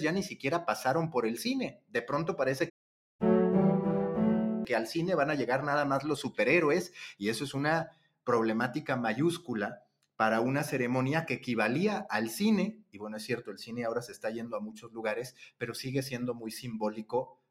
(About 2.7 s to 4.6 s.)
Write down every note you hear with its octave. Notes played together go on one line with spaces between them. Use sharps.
F#3 A3
E3 G3
E3 G3
F#3 A3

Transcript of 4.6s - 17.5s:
que al cine van a llegar nada más los superhéroes y eso es una problemática mayúscula para una ceremonia que equivalía al cine, y bueno, es cierto, el cine ahora se está yendo a muchos lugares, pero sigue siendo muy simbólico